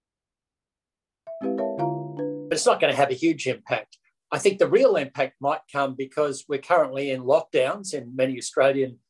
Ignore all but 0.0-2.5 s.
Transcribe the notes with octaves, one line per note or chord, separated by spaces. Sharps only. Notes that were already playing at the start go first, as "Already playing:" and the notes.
E5
G#3 C4 E4 G4 B4 F5
A#4 C#5 E5 F5 A5
D3 E4 F4 F5 A#5
D4 B4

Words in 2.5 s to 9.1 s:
it's not going to have a huge impact. I think the real impact might come because we're currently in lockdowns in many Australian